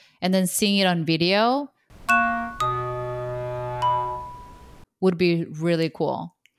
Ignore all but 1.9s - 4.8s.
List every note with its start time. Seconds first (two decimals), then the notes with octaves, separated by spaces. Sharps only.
2.09 A#3 C#6 F#6 E7
2.60 B2 D#6
3.82 B5